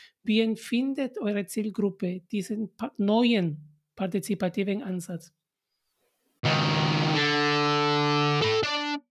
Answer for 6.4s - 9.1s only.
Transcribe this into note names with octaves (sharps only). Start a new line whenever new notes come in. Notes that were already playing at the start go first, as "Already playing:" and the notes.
C#2 D#3
D3
A4 B5
D4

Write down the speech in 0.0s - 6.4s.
Wie empfindet eure Zielgruppe diesen neuen partizipativen Ansatz?